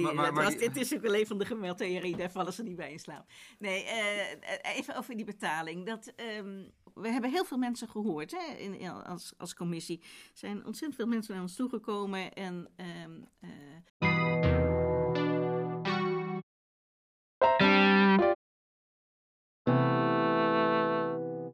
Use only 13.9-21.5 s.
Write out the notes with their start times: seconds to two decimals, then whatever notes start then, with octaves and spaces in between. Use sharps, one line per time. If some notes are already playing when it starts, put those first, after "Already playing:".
14.02 G2 B2 E3 B5 D#6 C7
14.43 E2 C3 D#3
15.15 D4
15.85 G3 F#4 C#6
17.41 C5 E5 A#5
17.61 G3 C4 D4
18.19 F4 G4 D5
19.67 C3 E3 A3 B3